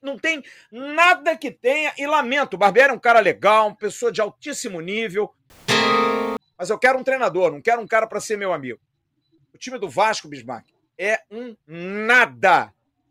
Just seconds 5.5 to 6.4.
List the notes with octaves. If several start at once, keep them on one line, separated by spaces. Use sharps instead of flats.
A3 A#3 C4 G#4 D#5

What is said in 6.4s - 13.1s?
mas eu quero um treinador, não quero um cara para ser meu amigo. O time do Vasco, Bismarck, é um nada.